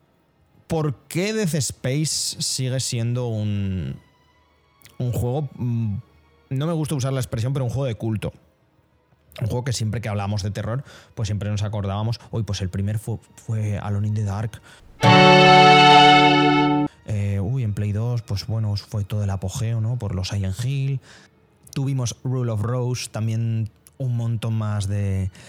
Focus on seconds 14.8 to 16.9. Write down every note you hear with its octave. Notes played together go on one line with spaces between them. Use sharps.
D3 F#3 A4 F#5